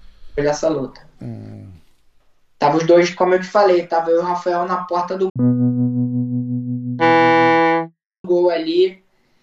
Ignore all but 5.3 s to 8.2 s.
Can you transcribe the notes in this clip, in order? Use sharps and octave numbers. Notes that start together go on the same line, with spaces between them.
B2 B3
E3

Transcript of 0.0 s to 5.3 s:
Foi dessa luta. Hum. Tava os dois, como eu te falei, tava eu e o Rafael na porta do